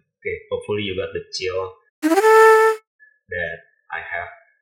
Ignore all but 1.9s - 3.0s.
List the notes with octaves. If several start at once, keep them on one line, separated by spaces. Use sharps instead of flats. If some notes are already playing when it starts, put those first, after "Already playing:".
D#4
E4
G4
A4